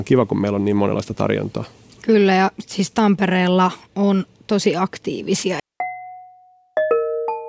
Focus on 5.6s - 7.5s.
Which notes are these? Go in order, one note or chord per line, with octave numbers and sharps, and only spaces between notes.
F#5
D#5
A#4
A5